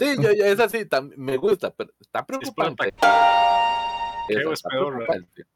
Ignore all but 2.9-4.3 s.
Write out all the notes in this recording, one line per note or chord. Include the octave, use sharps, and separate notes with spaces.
G3 F5 A#5